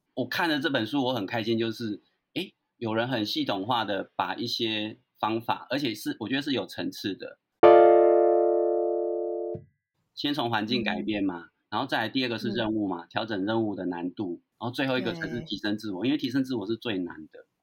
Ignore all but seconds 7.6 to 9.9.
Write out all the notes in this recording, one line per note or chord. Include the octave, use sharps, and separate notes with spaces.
F4 A4 D5 D#5 F5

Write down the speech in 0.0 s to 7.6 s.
我看了这本书，我很开心，就是诶，有人很系统化的把一些方法，而且是我觉得是有层次的，